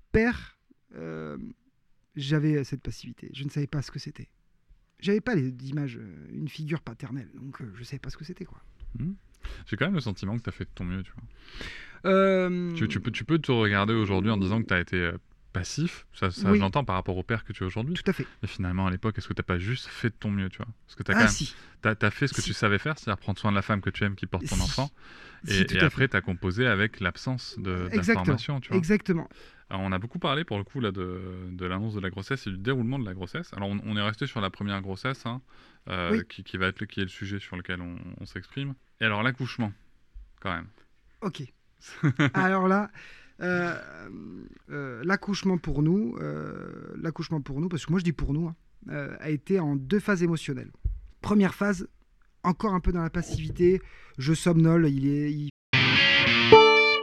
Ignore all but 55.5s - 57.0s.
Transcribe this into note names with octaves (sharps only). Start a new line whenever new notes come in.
A2 C3
C#4 F4
A#2
A4 D5